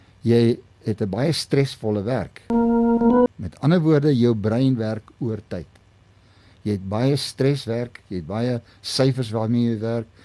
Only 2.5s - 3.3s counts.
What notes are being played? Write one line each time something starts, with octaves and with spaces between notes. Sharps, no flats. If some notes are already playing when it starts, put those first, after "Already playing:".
Already playing: A#3
A#3
B3